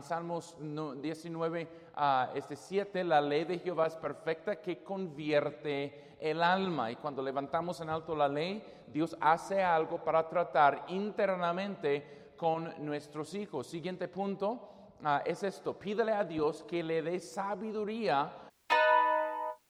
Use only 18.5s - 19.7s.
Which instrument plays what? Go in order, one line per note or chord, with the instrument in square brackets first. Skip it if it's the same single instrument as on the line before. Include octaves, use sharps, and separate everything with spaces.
[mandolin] D#4 B4 A5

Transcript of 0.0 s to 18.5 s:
Salmos 19, uh, este 7, la ley de Jehová es perfecta que convierte el alma. Y cuando levantamos en alto la ley, Dios hace algo para tratar internamente con nuestros hijos. Siguiente punto ah, es esto, pídele a Dios que le dé sabiduría